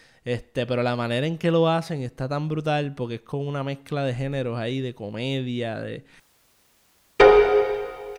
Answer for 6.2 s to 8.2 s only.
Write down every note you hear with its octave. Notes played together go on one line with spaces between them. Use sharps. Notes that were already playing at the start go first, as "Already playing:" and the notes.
G#4 A#4 C5 F5 F#5